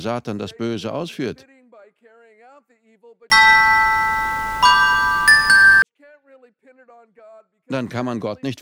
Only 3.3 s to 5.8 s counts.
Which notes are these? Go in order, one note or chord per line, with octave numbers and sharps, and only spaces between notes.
A5 C#6 E6 G6 B6
B5 D6 G6
A6
G6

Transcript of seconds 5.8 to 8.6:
dann kann man Gott nicht